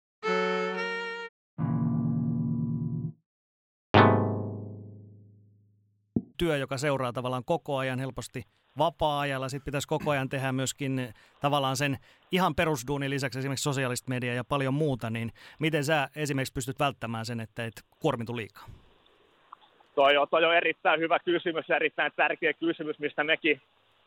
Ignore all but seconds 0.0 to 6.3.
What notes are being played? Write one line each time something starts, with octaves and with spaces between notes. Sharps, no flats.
F#3 A4
A#4
D#2 A#2 C#3 E3
G#2 C3 F#3 A3 B3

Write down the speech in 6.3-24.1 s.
työ, joka seuraa tavallaan koko ajan helposti vapaa-ajalla. Sitten pitäisi koko ajan tehdä myöskin tavallaan sen ihan perusduunin lisäksi esimerkiksi sosiaalista mediaa ja paljon muuta, niin miten sä esimerkiksi pystyt välttämään sen, että et kuormitu liikaa? Toi on, toi on erittäin hyvä kysymys ja erittäin tärkeä kysymys, mistä mekin,